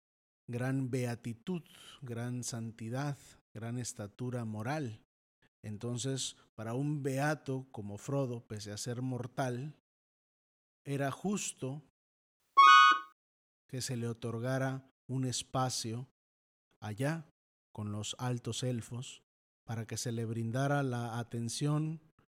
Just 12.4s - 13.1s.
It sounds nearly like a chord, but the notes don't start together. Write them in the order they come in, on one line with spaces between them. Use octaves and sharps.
C#6 D#6 F#6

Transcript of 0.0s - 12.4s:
gran beatitud, gran santidad, gran estatura moral. Entonces, para un beato como Frodo, pese a ser mortal, era justo